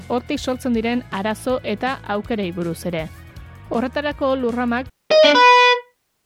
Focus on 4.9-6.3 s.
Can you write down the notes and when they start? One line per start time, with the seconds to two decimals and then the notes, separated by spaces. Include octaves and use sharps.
5.12 D#5
5.23 D4
5.35 B4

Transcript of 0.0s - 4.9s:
hortik sortzen diren arazo eta aukerei buruz ere. Horretarako lurramak